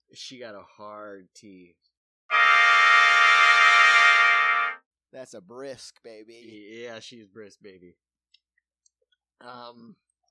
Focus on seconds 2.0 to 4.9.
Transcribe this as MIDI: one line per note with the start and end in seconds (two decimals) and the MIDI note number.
2.32 4.69 58
2.32 4.69 60
2.32 4.69 69
2.32 4.69 75
2.32 4.69 77
2.32 4.69 86